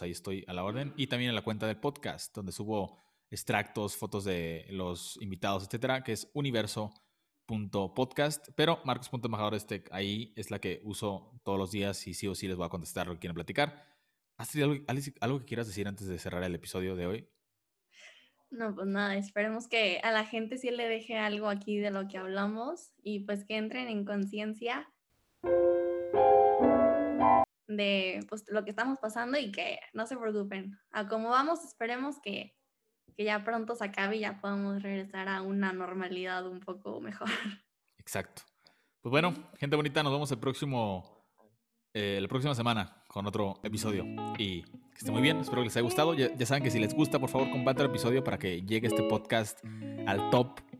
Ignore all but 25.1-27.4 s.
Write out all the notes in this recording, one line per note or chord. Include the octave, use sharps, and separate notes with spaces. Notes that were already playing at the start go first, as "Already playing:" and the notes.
F4 C5
G#4 C5 F5 G5 G#5
B3 D4 C#5 E5
E5 F5 G5 A5 B5 C6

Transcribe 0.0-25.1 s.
ahí estoy a la orden. Y también en la cuenta del podcast, donde subo extractos, fotos de los invitados, etcétera, que es universo.podcast. Pero marcos.embajadorestech, ahí es la que uso todos los días y sí o sí les voy a contestar lo que quieren platicar. Astrid, ¿algo, ¿algo que quieras decir antes de cerrar el episodio de hoy? No, pues nada, esperemos que a la gente sí le deje algo aquí de lo que hablamos y pues que entren en conciencia